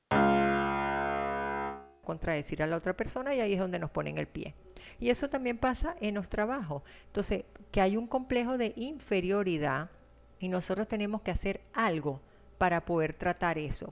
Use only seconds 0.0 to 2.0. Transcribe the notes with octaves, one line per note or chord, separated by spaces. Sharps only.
C#2 F4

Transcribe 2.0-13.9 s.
contradecir a la otra persona y ahí es donde nos ponen el pie. Y eso también pasa en los trabajos. Entonces, que hay un complejo de inferioridad y nosotros tenemos que hacer algo para poder tratar eso.